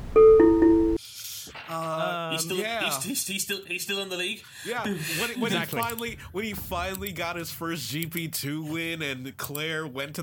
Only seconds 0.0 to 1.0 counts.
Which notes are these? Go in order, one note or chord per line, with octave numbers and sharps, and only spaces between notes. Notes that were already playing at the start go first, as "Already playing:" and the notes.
A4
E4
E4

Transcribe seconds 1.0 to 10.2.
idea. He's still, yeah. he's, he's, he's still he's still in the league. Yeah, when, when Exactly. he finally when he finally got his first GP two win, and Claire went to